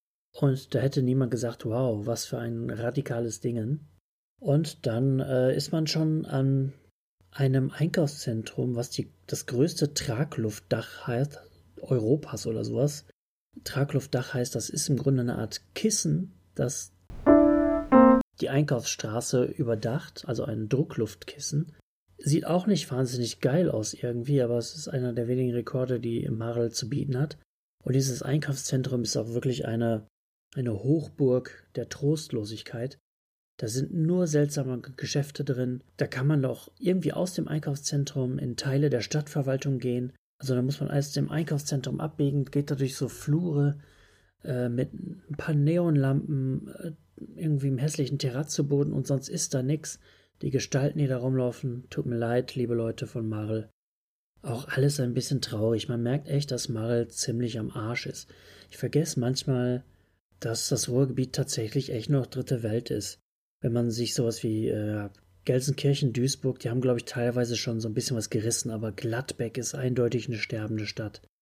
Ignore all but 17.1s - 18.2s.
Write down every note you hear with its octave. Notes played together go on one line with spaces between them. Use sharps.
D4 E4
A#3 C4